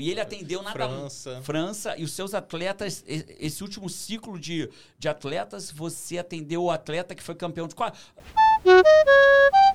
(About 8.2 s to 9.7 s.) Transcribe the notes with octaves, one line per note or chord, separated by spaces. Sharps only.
A5
F#4
D#5
C#5
G5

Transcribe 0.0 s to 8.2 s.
E ele atendeu na França. França. E os seus atletas, esse último ciclo de, de atletas, você atendeu o atleta que foi campeão de qual?